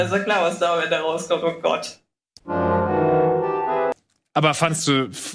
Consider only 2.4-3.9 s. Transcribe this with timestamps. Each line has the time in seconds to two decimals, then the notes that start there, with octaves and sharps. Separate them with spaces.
2.48 F#2 F3 G#3 D4 F4
2.85 D#3 E3 F#4
3.42 G4 A5
3.67 C4 G#4 B4 E5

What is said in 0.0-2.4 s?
Also klar, was da rauskommt, oh Gott.